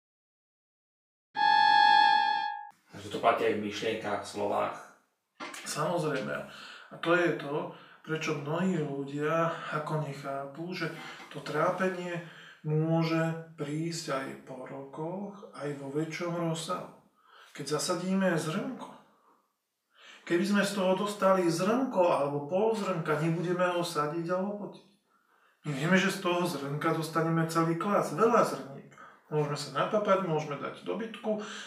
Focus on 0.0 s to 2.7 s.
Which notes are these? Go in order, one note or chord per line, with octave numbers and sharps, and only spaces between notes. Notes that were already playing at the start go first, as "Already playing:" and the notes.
G#5 A5